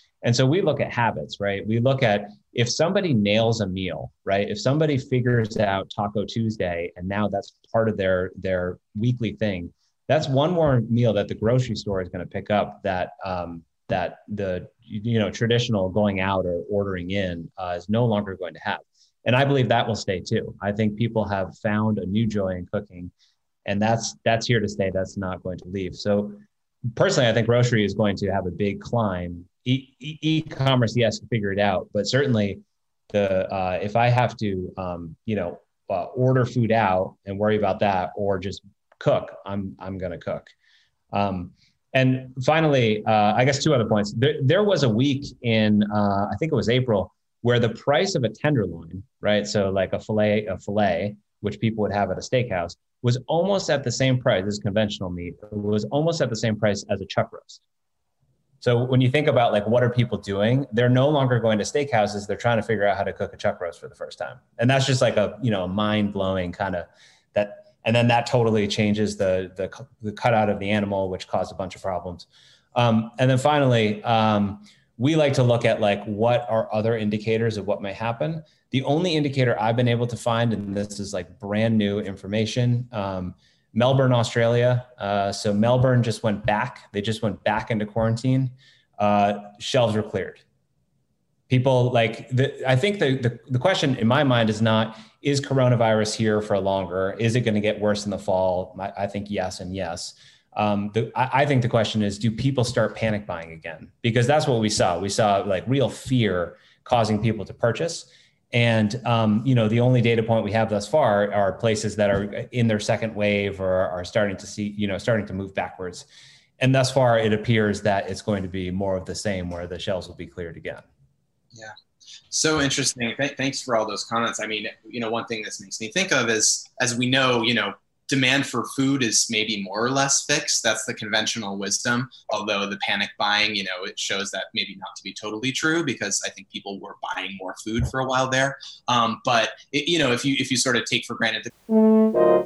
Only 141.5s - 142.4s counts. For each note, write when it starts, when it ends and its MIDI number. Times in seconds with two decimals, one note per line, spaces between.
141.70 142.05 57
142.14 142.36 38
142.14 142.36 54
142.14 142.36 65
142.14 142.36 70
142.14 142.36 72
142.14 142.36 75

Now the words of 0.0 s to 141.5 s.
and so we look at habits, right? We look at if somebody nails a meal, right? If somebody figures out Taco Tuesday and now that's part of their their weekly thing, that's one more meal that the grocery store is going to pick up that um, that the you know traditional going out or ordering in uh, is no longer going to have. And I believe that will stay too. I think people have found a new joy in cooking, and that's that's here to stay. That's not going to leave. So personally, I think grocery is going to have a big climb e- commerce yes, figure it out, but certainly the uh, if I have to um, you know uh, order food out and worry about that, or just cook, I'm I'm going to cook. Um, and finally, uh, I guess two other points. There, there was a week in uh, I think it was April where the price of a tenderloin, right? So like a fillet, a fillet, which people would have at a steakhouse, was almost at the same price as conventional meat. It was almost at the same price as a chuck roast. So when you think about like what are people doing, they're no longer going to steakhouses. They're trying to figure out how to cook a chuck roast for the first time, and that's just like a you know mind blowing kind of that. And then that totally changes the the the cutout of the animal, which caused a bunch of problems. Um, and then finally, um, we like to look at like what are other indicators of what may happen. The only indicator I've been able to find, and this is like brand new information. Um, Melbourne, Australia. Uh, so Melbourne just went back. They just went back into quarantine. Uh, shelves were cleared. People like the, I think the, the the question in my mind is not is coronavirus here for longer? Is it going to get worse in the fall? I, I think yes and yes. Um, the, I, I think the question is, do people start panic buying again? Because that's what we saw. We saw like real fear causing people to purchase. And um, you know, the only data point we have thus far are places that are in their second wave or are starting to see, you know, starting to move backwards. And thus far, it appears that it's going to be more of the same, where the shells will be cleared again. Yeah, so interesting. Th- thanks for all those comments. I mean, you know, one thing this makes me think of is, as we know, you know, demand for food is maybe more or less fixed. That's the conventional wisdom. Although the panic buying, you know, it shows that maybe not to be totally true because I think people were buying more food for a while there. Um, but it, you know, if you if you sort of take for granted the